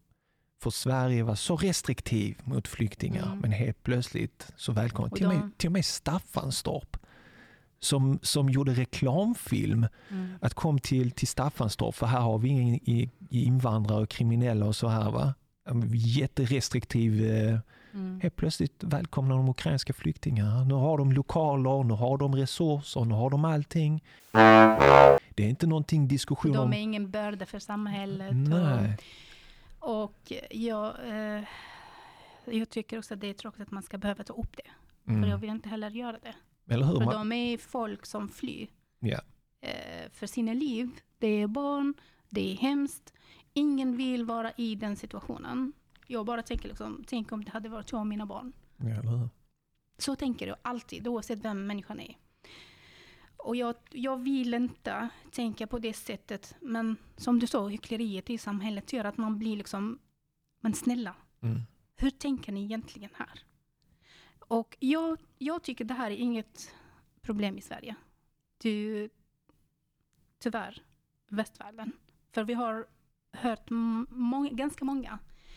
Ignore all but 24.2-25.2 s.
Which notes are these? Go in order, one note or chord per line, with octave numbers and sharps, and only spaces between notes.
A2
C#2